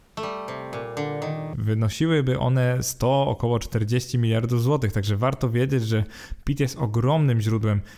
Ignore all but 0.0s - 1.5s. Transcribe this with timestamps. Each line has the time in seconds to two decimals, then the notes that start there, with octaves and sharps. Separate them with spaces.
0.17 A3
0.23 G3
0.48 C3
0.73 A#2
0.97 D3
1.22 D#3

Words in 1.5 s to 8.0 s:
Wynosiłyby one 100, około 40 miliardów złotych, także warto wiedzieć, że PIT jest ogromnym źródłem